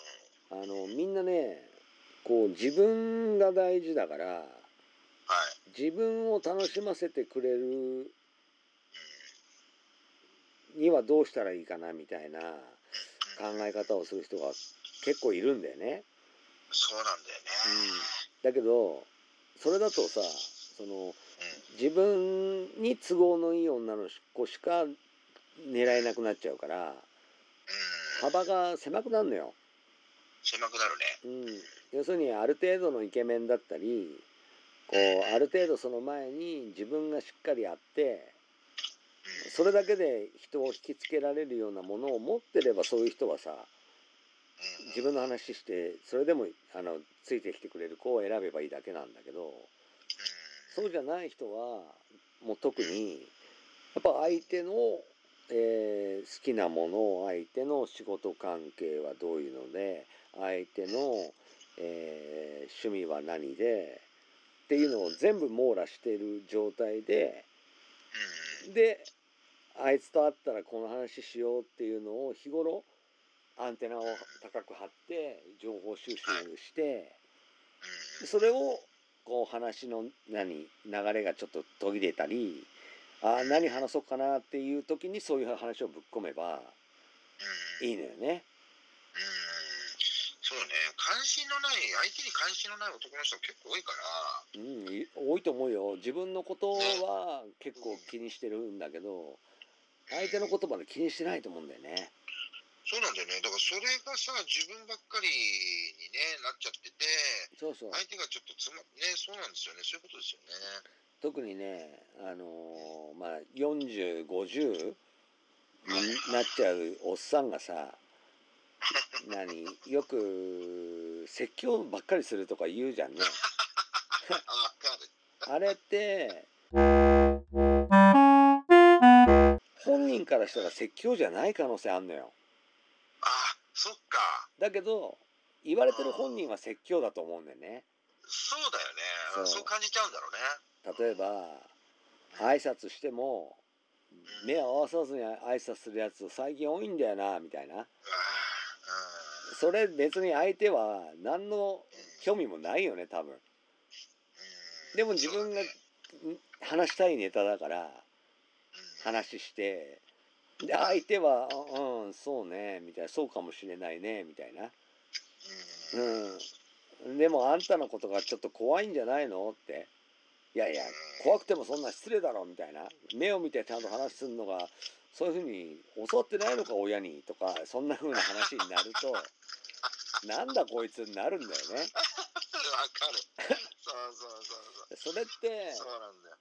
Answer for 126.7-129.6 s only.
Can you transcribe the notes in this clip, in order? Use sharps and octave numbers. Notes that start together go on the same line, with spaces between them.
C#2
C#2
G3
C#4
F4
B3
C#2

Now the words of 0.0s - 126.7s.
うん、あのみんなねこう自分が大事だからはい、自分を楽しませてくれるうん。にはどうしたらいいかなみたいな考え方をする人が結構いるんだよね。そうなんだよね、だけどそれだとさその自分に都合のいい女の子しか狙えなくなっちゃうから幅が狭くなるのよ。狭くなるね。うん、要するにある程度のイケメンだったりこうある程度その前に自分がしっかりあってうん。それだけで人を引きつけられるようなものを持ってればそういう人はさうん。自分の話してそれでもあのついてきてくれる子を選べばいいだけなんだけどそうじゃない人はもう特にやっぱ相手の、えー好きなもの相手の仕事関係はどういうので相手の、えー趣味は何でっていうのを全部網羅している状態でであいつと会ったらこの話しようっていうのを日頃アンテナを高く張って情報収集してうん。それをこう話の何流れがちょっと途切れたりあー何話そうかなっていう時にそういう話をぶっ込めばうん。いいのよね。うん。そうね。関心のない相手に関心のない男の人結構多いから。うん、い多いと思うよ。自分のことは結構気にしてるんだけど相手の言葉で気にしてないと思うんだよね。そうなんだよね。だからそれがさ自分ばっかりにねなっちゃっててそうそう。相手がちょっとつまねそうなんですよね。そういうことですよね。特にねあのーまあ4050 になっちゃうおっさんがさ何よく説教ばっかりするとか言うじゃんね。あれって